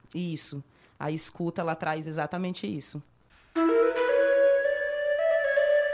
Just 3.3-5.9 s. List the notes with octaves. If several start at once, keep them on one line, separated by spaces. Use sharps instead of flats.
E4
A#4
B4
B4
C#5
D5
E5
D5
C#5
D5